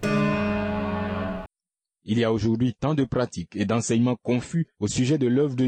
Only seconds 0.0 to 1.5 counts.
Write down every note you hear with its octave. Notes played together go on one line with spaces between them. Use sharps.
D3 G#3
F#2